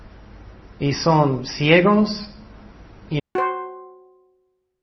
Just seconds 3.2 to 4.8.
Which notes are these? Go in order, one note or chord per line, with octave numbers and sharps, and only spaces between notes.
F#4 C5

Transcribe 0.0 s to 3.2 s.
y son ciegos y